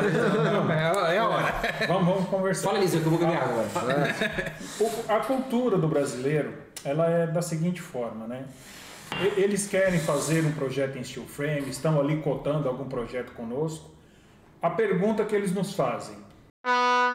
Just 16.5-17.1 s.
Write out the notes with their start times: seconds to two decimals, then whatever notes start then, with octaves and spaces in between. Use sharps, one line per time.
16.66 B3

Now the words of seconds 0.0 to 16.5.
é, é a hora. Vamos, vamos conversar. Fala, Eliseu, que eu vou ganhar agora. A cultura do brasileiro, ela é da seguinte forma, né? Eles querem fazer um projeto em steel frame, estão ali cotando algum projeto conosco. A pergunta que eles nos fazem,